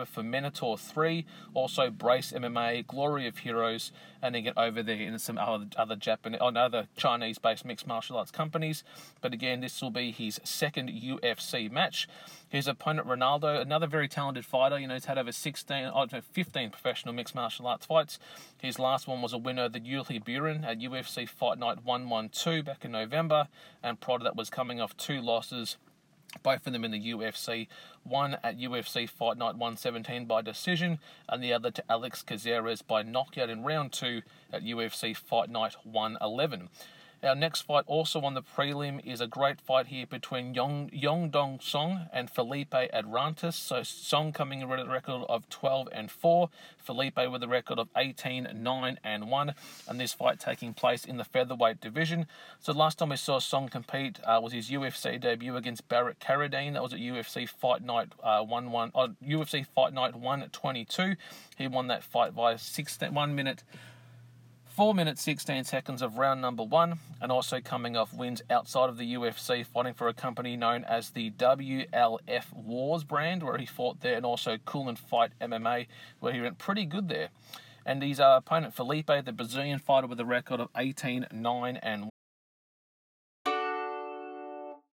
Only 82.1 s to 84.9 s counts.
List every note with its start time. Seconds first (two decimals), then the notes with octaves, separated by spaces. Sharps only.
83.46 D4 F#4 A4